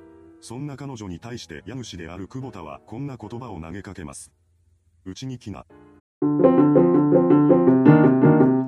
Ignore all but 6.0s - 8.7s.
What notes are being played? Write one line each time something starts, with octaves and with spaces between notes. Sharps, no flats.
D3
F3 C4
D3
F3 C4
D3
F3 C4
D3
F3 C4
C3
D#3 A#3 D4
C3
D#3 A#3 D4
C3